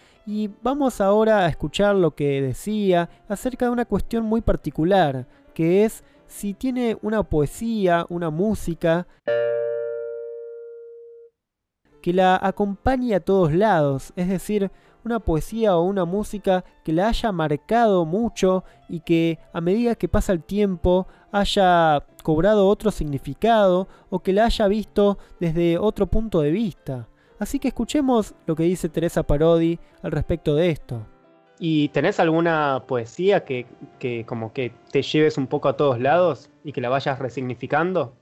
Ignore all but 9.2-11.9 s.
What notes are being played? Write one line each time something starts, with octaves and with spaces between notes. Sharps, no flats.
A#4 D5